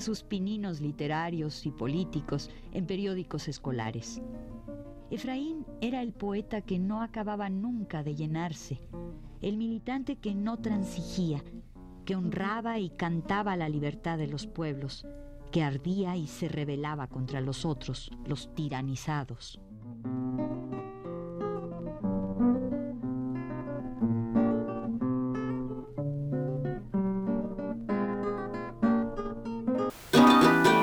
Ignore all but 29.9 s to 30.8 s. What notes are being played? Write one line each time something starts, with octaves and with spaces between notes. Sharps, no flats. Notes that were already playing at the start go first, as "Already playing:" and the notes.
G3 B3 C#4 D#4
D#5 A5
E3 G4 B4
G3 A3 D5 G5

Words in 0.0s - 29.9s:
sus pininos literarios y políticos en periódicos escolares. Efraín era el poeta que no acababa nunca de llenarse, el militante que no transigía, que honraba y cantaba la libertad de los pueblos, que ardía y se rebelaba contra los otros, los tiranizados.